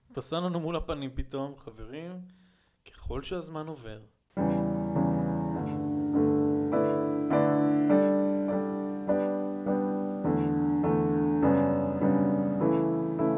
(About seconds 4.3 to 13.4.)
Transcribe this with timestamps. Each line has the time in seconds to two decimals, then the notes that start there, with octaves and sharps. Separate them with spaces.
4.37 E2 C#3 E3 G3
4.95 E2 C#3 E3 G3
5.54 G2 D3 A3
6.13 G2 D3 A3
6.72 D3 A3 E4 B4 D5
7.30 D3 A3 E4 B4 D5
7.89 G3 D4 A4 D5
8.48 G3 D4 A4 D5
9.07 G3 B3 D4 G4
9.66 G3 B3 D4 G4
10.24 E2 D3 A3
10.83 E2 D3 A3
11.42 F#2 C#3 G3 B3 D4
12.01 F#2 C#3 G3 B3 D4
12.60 C#3 E3 A3 E4 B4
13.19 C#3 E3 A3 E4 B4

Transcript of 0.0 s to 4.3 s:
אתה שם לנו מול הפנים פתאום, חברים, ככל שהזמן עובר,